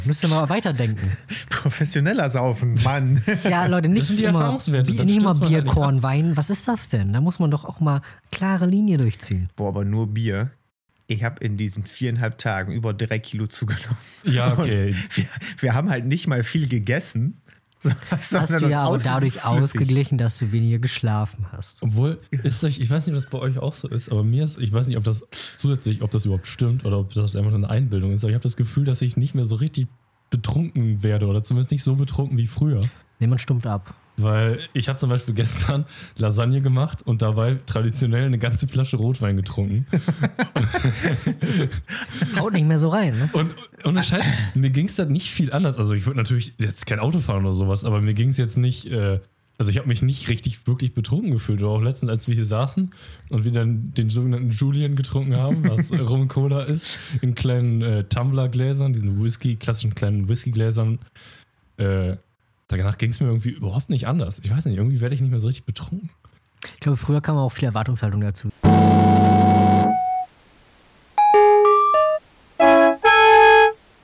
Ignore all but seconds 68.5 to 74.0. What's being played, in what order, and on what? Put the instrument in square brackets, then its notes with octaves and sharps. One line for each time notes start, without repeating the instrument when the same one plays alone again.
[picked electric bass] G2 E3 A3 [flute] F#5
[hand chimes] G#5
G#4
D6
D#5
[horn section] C#4 E4 E5 G#5
A4 G#5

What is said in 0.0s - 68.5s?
Müsst ihr mal weiterdenken. Professioneller Saufen, Mann. Ja, Leute, nicht sind die immer, Erfahrungswerte, Bier, dann nicht immer stürzt man Bier, halt Wein. Was ist das denn? Da muss man doch auch mal klare Linie durchziehen. Boah, aber nur Bier. Ich habe in diesen viereinhalb Tagen über drei Kilo zugenommen. Ja, okay. Wir, wir haben halt nicht mal viel gegessen. So, Hast du ja aber dadurch ausgeglichen, dass du weniger geschlafen hast. Obwohl, ist euch, ich weiß nicht, ob das bei euch auch so ist, aber mir ist, ich weiß nicht, ob das zusätzlich, ob das überhaupt stimmt oder ob das einfach nur eine Einbildung ist, aber ich habe das Gefühl, dass ich nicht mehr so richtig betrunken werde oder zumindest nicht so betrunken wie früher. Nee, man stummt ab. Weil ich habe zum Beispiel gestern Lasagne gemacht und dabei traditionell eine ganze Flasche Rotwein getrunken. Haut nicht mehr so rein, ne? Und ohne Scheiß, mir ging es dann nicht viel anders. Also ich würde natürlich jetzt kein Auto fahren oder sowas, aber mir ging es jetzt nicht, äh, also ich habe mich nicht richtig wirklich betrunken gefühlt. Oder auch letztens, als wir hier saßen und wir dann den sogenannten Julian getrunken haben, was Rum Cola ist, in kleinen äh, Tumblergläsern, diesen Whisky, klassischen kleinen Whiskygläsern. Äh, danach ging es mir irgendwie überhaupt nicht anders. Ich weiß nicht, irgendwie werde ich nicht mehr so richtig betrunken. Ich glaube, früher kam auch viel Erwartungshaltung dazu.